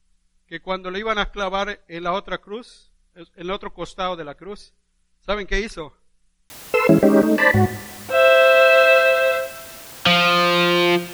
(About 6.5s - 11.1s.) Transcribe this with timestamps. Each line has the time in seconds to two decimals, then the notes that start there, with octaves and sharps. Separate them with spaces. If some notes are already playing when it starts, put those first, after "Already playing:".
6.74 A4 B4 C6 E6
6.89 E3 G#3 C#4 E4
7.03 G#3 C#4 D#4 G4
7.23 A3 D#4
7.38 C5 D5 A5 B5
7.54 G#2 F#4
8.11 C5 E5
10.07 F3